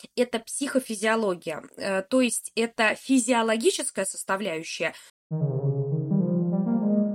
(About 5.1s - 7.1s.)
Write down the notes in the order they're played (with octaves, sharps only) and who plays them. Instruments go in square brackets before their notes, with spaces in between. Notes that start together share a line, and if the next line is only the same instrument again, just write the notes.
[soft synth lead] D#3
C#3
C3
C#3
D#3
G3
F3
G3
A#3
G#3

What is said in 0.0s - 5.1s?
это психофизиология, э, то есть это физиологическая составляющая,